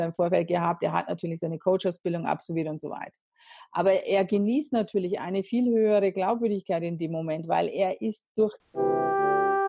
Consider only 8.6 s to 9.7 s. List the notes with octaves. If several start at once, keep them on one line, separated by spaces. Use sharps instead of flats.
D2 C3 E3 G4
D2 D3